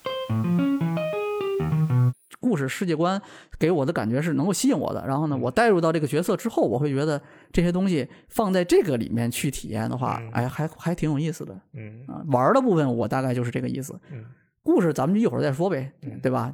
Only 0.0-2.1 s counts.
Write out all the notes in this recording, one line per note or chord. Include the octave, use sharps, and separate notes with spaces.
C5
A2
F3
C#4
E3
D#5
G#4
G4
D#2
D#3
B2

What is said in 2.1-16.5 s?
故事世界观给我的感觉是能够吸引我的，然后呢，嗯。我带入到这个角色之后，我会觉得这些东西放在这个里面去体验的话，嗯。哎，还还挺有意思的。嗯。啊。玩的部分我大概就是这个意思，嗯，故事咱们就一会儿再说呗，对吧？